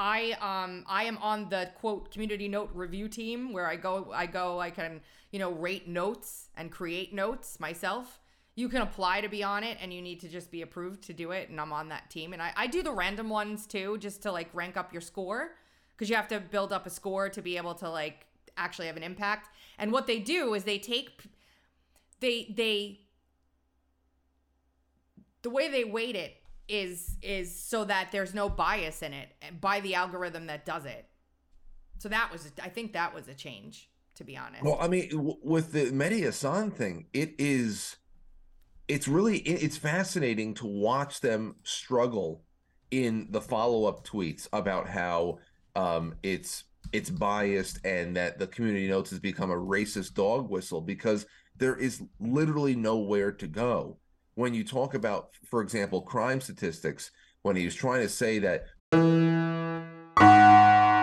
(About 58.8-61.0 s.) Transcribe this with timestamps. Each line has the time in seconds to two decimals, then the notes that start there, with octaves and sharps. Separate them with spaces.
58.92 E3
60.17 G#2 F#5 C#6 B6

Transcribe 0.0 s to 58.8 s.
I um I am on the quote community note review team where I go I go I can you know rate notes and create notes myself. You can apply to be on it and you need to just be approved to do it and I'm on that team and I, I do the random ones too just to like rank up your score because you have to build up a score to be able to like actually have an impact. And what they do is they take they they the way they weight it is is so that there's no bias in it by the algorithm that does it. So that was I think that was a change to be honest. Well, I mean, w- with the Mehdi Hasan thing, it is, it's really, it's fascinating to watch them struggle in the follow up tweets about how um, it's it's biased and that the community notes has become a racist dog whistle because there is literally nowhere to go. When you talk about, for example, crime statistics, when he was trying to say that